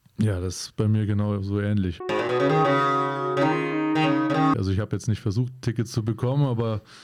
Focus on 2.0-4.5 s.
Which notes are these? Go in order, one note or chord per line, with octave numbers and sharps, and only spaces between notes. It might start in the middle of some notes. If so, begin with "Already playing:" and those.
Already playing: F#4
G#2
A#2
B2
C#3
D#3 G#4
C#3 F#4
F#4
C#3
D#3 D#4
F4
F4
D#4
D#3
C#3
C#3
D#3 C#4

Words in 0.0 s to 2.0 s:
Ja, das ist bei mir genau so ähnlich.